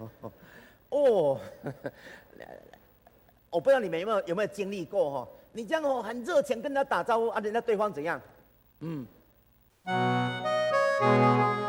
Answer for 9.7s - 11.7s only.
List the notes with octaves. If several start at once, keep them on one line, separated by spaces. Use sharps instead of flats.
B2 F#3 F#5
D#5
C#5
B2 G#3 G#4
G#4
G#4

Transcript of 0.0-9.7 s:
哈哦，来来来我不知道你们有没有有没有经历过哈？你这样哦很热情跟他打招呼啊，人家对方怎样？嗯